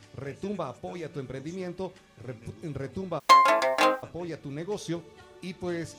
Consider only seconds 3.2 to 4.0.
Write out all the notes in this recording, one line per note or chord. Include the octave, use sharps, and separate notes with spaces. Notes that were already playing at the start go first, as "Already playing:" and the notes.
C#3 C6
E3 A3 C#4
C3
D#3 G#3 C4